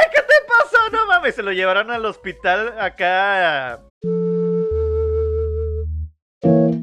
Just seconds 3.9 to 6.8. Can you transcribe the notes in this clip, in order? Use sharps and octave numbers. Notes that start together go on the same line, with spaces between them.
F3 A4
D#2
E3 A#3 C#5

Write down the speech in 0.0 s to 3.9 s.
¿qué te pasó? No mames. Se lo llevaron al hospital acá.